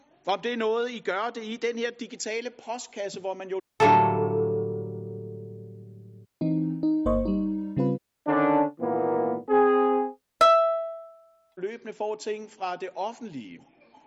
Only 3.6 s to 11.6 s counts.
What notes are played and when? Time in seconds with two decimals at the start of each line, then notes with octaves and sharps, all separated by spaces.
3.80 A2 D3 F#3 G3 A#3 A4
6.41 E3 C4 D#4
6.83 D#4
7.05 G1 A#3 C5 D#5 C#6
7.25 G3 D#4
7.76 C#3 G3 C4 F4 B4
8.27 D3 D#3 C#4 D4
8.80 G#1 A#2 E3 A#3 B3
9.49 C4 G#4
10.41 E5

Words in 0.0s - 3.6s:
Om det er noget, I gør det i den her digitale postkasse, hvor man jo